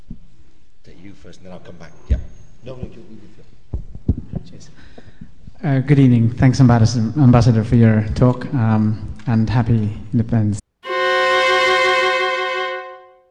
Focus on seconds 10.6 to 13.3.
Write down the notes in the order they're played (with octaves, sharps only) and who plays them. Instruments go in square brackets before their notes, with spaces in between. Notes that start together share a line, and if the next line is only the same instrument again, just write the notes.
[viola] F#4 C5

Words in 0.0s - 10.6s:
Take you first, and then I'll come back. Yeah. No, no, you, you, Cheers. Uh, good evening. Thanks, Ambassador, Ambassador for your talk, um, and happy Independence